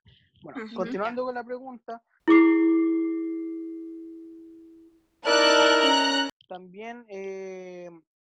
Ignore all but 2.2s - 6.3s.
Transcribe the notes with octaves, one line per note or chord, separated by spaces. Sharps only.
E4 G#4 D6 C7
D#4 E4 A#4 D5 A5 F#6
C#4 A#5 F#6